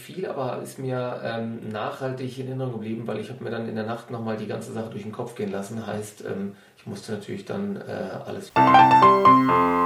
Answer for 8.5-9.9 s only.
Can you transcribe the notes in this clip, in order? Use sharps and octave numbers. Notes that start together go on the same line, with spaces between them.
C2 A5
C6
G5
C2 A5
A5
G3 C6
C3 C6
F2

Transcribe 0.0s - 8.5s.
viel, aber ist mir ähm, nachhaltig in Erinnerung geblieben, weil ich habe mir dann in der Nacht nochmal die ganze Sache durch den Kopf gehen lassen. Heißt, ähm, ich musste natürlich dann äh, alles